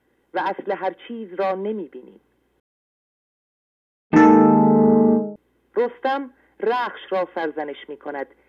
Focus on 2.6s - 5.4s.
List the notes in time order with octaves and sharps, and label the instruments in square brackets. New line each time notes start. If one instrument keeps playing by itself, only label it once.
[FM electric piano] D#3 A4 [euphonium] G#3 [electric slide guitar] A#3 G4 A5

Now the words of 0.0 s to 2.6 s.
و اصل هر چیز را نمی بینیم